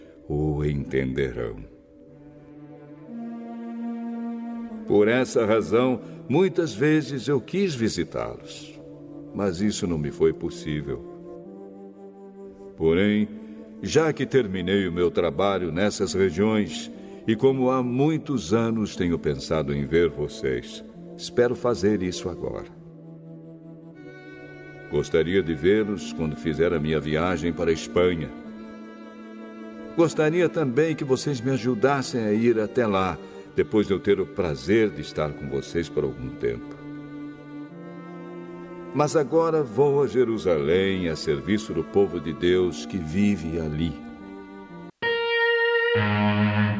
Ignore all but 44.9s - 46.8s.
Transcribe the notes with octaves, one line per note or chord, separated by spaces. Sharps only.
A#4
G#2